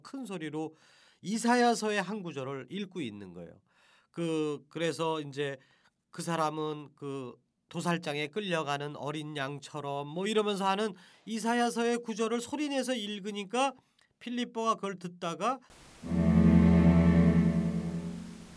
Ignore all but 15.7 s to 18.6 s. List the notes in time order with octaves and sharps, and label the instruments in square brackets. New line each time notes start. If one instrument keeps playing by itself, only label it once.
[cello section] E2 F3 A3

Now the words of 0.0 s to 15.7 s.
큰 소리로 이사야서의 한 구절을 읽고 있는 거예요. 그 그래서 이제 그 사람은 그 도살장에 끌려가는 어린 양처럼 뭐 이러면서 하는 이사야서의 구절을 소리내서 읽으니까 필리포가 그걸 듣다가